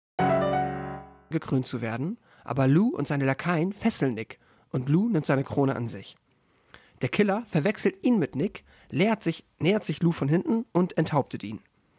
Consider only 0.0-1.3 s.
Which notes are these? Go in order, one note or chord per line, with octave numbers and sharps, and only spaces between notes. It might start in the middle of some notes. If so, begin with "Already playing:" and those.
C#2 C#3 F#3 F#5
E5
D5
F#5